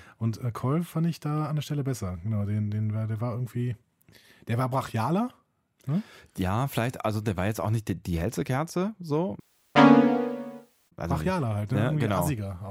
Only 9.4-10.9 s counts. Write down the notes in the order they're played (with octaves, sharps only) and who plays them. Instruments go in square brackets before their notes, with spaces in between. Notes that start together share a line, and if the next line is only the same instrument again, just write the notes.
[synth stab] D3 A#3 B3 C#4